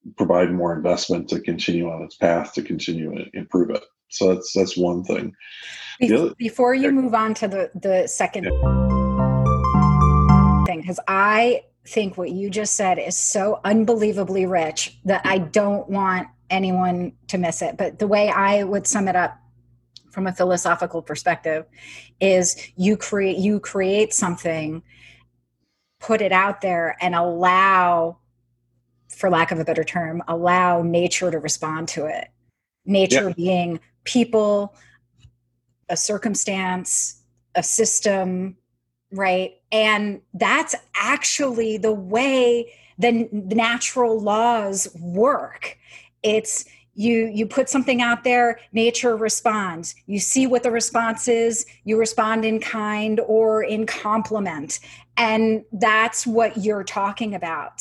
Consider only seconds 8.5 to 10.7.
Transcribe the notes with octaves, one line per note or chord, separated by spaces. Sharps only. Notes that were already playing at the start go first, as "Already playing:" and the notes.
Already playing: C2 C5
C3 G3
C2 C6
C3 G3
D2 D6
C6
D3 G3
C6
D2 D6
D3 G3 C6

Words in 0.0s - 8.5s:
provide more investment to continue on its path to continue and improve it. So that's that's one thing. Other, before you move on to the the second yeah.